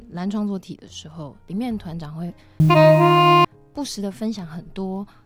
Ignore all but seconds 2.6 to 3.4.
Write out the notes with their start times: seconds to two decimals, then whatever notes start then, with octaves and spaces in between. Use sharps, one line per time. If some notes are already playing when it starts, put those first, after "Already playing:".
Already playing: D#3
2.70 F4
2.74 D#4
2.97 F4